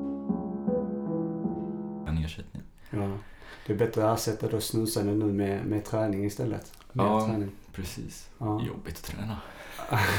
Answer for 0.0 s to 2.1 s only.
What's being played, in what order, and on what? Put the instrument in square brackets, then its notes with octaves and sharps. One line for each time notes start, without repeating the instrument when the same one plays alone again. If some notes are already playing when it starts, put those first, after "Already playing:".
Already playing: [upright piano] C#2 C#4
C#2
C#2 B3
E3
C#2